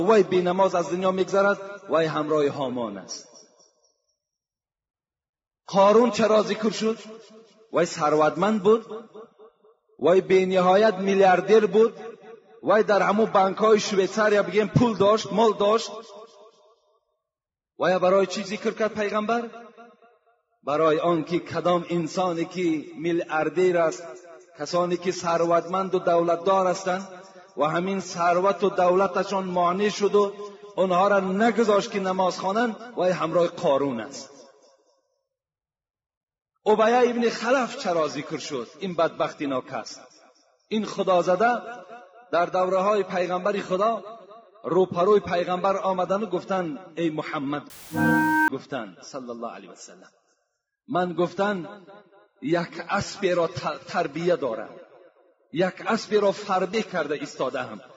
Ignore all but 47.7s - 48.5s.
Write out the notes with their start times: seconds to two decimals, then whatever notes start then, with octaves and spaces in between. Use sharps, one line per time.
47.93 G#2 E3 A#3 C#4 D#4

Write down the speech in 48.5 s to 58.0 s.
گفتن صلی الله علیه وسلم من گفتن یک اسبی را تربیه دارم. یک اسبی را فربه کرده ایستاده هم